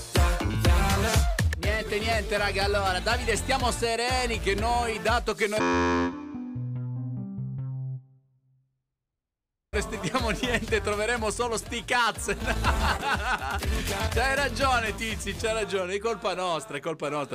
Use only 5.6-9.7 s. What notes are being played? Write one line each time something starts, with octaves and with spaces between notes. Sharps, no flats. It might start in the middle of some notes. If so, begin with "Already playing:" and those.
Already playing: F2
E2
C4
D4
B3
B2
B2
C4
G3
C3
C3